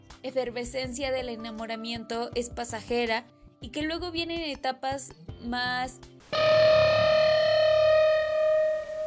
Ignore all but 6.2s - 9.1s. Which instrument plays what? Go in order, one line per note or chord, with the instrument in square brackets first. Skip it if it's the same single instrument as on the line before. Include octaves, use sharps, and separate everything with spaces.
[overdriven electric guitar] D5 D#5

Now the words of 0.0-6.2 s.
efervescencia del enamoramiento es pasajera y que luego vienen etapas más